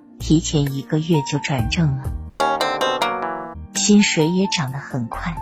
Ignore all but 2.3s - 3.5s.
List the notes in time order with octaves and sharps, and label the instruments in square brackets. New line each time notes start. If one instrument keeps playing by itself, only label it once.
[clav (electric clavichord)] D#2 [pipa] C#4
[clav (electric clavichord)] D3 [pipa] C4
[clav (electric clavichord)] B2 [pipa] C4
[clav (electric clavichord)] F#3 [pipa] A#3
[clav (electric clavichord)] E3